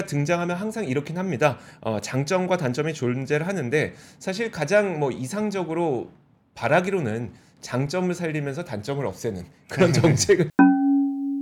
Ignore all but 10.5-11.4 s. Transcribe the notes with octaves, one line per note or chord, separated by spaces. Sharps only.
C#4